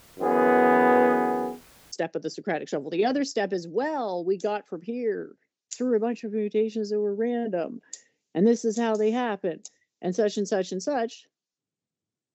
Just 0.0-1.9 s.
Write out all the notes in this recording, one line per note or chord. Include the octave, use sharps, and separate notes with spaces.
F#2 E3 B3 G#4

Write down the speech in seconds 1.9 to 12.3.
step of the Socratic shovel. The other step is, well, we got from here through a bunch of mutations that were random, and this is how they happen, and such and such and such.